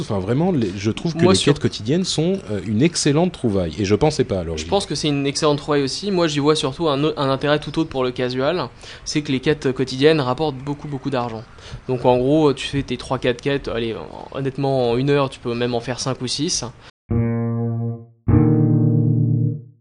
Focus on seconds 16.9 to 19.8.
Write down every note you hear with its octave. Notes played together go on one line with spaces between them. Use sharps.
A#2
A#2 D3 D#3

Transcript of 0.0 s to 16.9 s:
Enfin vraiment, je trouve que les quêtes quotidiennes sont euh, une excellente trouvaille. Et je pensais pas alors. Je pense que c'est une excellente trouvaille aussi. Moi j'y vois surtout un, un, intérêt tout autre pour le casual, c'est que les quêtes quotidiennes rapportent beaucoup beaucoup d'argent. Donc en gros, tu fais tes 3-4 quêtes. Allez, honnêtement, en une heure, tu peux même en faire 5 ou 6